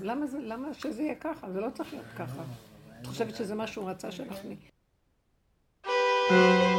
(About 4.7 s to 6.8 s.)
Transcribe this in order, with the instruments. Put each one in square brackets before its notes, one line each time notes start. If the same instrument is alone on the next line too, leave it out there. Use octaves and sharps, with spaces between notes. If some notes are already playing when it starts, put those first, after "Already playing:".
[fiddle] G4 B4
[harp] F#3 F#6 [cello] C5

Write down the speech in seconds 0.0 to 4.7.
למה, זה, למה שזה יהיה ככה? זה לא צריך להיות ככה. את חושבת שזה מה שהוא רצה שאנחנו...